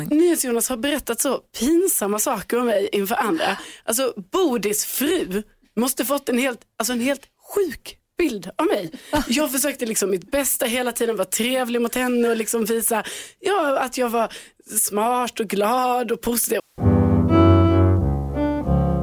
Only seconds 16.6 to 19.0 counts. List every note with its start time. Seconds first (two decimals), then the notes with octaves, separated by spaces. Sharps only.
16.79 E2 G2
17.30 F#2 E4
17.69 F#2
18.02 C#2
18.34 D4
18.64 C#2 F3